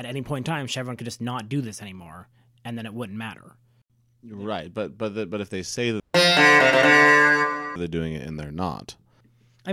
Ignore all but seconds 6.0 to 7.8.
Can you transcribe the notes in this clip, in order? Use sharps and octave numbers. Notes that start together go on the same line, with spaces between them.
F3
D3
C3
C3
D3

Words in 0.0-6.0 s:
any point in time, Chevron could just not do this anymore and then it wouldn't matter. Right. But but the, but if they say that